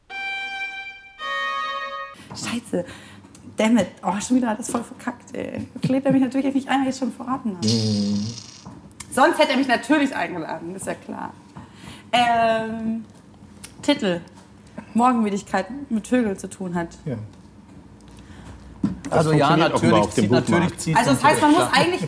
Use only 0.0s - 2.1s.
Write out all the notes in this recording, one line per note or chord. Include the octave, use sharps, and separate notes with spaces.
G5
C#5 D#5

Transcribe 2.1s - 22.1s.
Scheiße. Dammit. Oh, schon wieder alles voll verkackt, ey. Lädt er mich natürlich nicht ein, weil ich es schon verraten habe. Sonst hätte er mich natürlich eingeladen, ist ja klar. Ähm, Titel. Morgenmüdigkeit mit Vögeln zu tun hat. Ja. Also ja, natürlich auf dem zieht, natürlich zieht Also so das heißt, man muss eigentlich